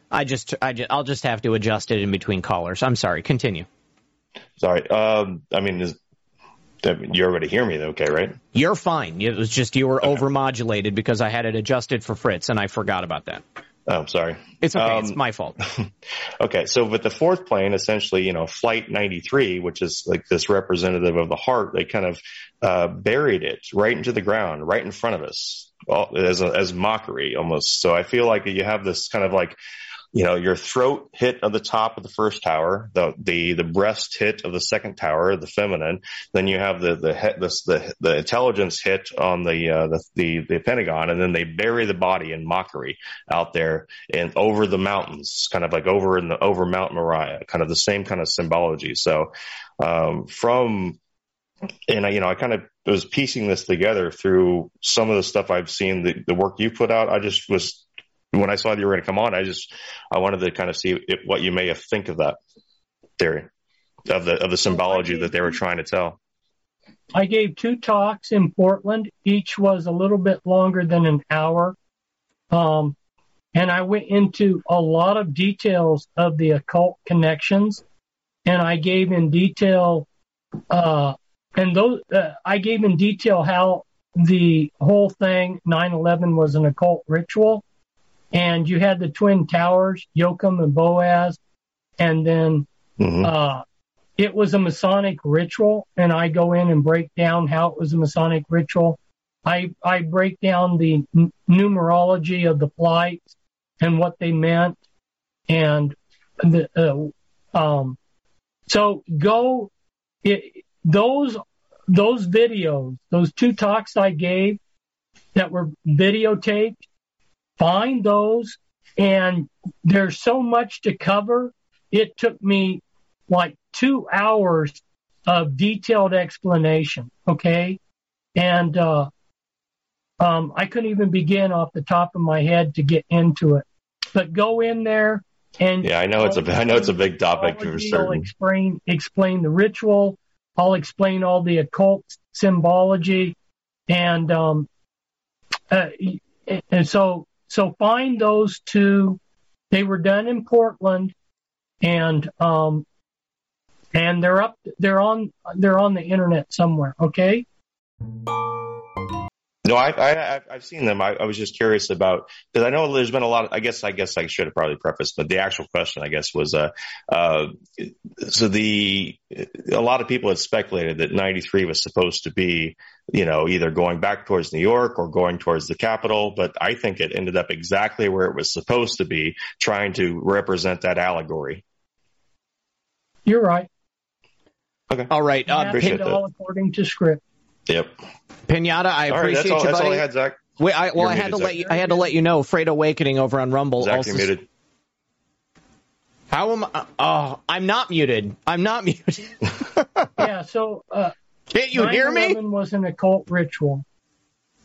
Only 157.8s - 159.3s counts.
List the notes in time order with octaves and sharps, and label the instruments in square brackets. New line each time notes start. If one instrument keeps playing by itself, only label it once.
[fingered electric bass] A#2 A3
[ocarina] A#4 [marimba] G#5 A5 B5 [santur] D6
[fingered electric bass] G2 [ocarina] A#4 [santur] C6
[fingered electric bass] E1 G2 [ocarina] E4 [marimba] F5 B5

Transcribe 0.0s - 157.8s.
I just, I just, I'll just have to adjust it in between callers. I'm sorry. Continue. Sorry. Um, I mean, is, you already hear me, okay, right? You're fine. It was just you were okay. overmodulated because I had it adjusted for Fritz, and I forgot about that. Oh, I'm sorry. It's okay. Um, it's my fault. okay. So with the fourth plane, essentially, you know, flight 93, which is like this representative of the heart, they kind of, uh, buried it right into the ground, right in front of us as a, as mockery almost. So I feel like you have this kind of like you know, your throat hit of the top of the first tower, the, the, the breast hit of the second tower, the feminine. Then you have the, the, the, the, the intelligence hit on the, uh, the, the, the Pentagon. And then they bury the body in mockery out there and over the mountains, kind of like over in the, over Mount Moriah, kind of the same kind of symbology. So, um, from, and I, you know, I kind of was piecing this together through some of the stuff I've seen, the, the work you put out. I just was when I saw that you were going to come on, I just I wanted to kind of see it, what you may have think of that theory of the of the symbology that they were trying to tell. I gave two talks in Portland. Each was a little bit longer than an hour. Um, and I went into a lot of details of the occult connections. And I gave in detail, uh, and those, uh, I gave in detail how the whole thing, 9-11 was an occult ritual and you had the twin towers, Jachin and Boaz, and then mm-hmm. uh, it was a Masonic ritual, and I go in and break down how it was a Masonic ritual. I I break down the n- numerology of the flights and what they meant, and the uh, um, so go it, those those videos, those two talks I gave that were videotaped find those. And there's so much to cover. It took me like two hours of detailed explanation. Okay. And, uh, um, I couldn't even begin off the top of my head to get into it, but go in there and yeah, I know it's a I know it's a big topic for certain. I'll explain explain the ritual. I'll explain all the occult symbology, and um, uh, and so so find those two. They were done in Portland, and um, and they're up. They're on. They're on the internet somewhere. Okay.